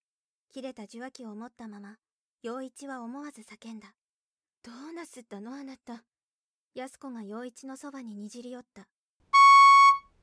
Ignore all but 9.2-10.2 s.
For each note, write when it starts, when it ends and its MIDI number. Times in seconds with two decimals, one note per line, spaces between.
9.34 9.89 85